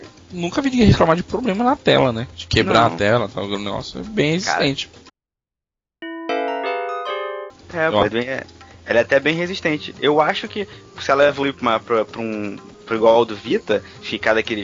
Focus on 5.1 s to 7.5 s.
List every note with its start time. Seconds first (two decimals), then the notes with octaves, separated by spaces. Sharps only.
6.02 E4
6.29 C#4 A4 B4 E5 F5
6.48 A#5
6.64 G4 G#4 B4 F5
6.89 D#6
7.05 G4 G#4 C5 D5 C6